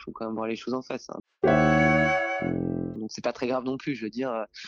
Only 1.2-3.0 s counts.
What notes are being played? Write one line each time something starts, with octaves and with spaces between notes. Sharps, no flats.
D#2 E4 G4 C5 C#5 E5 F#5
F1